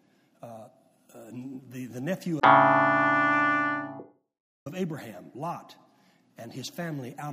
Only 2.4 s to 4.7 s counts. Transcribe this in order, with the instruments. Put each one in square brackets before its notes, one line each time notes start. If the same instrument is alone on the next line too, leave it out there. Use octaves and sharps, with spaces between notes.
[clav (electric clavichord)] A2 C#3 [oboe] D4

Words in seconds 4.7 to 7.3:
of Abraham, Lot, and his family out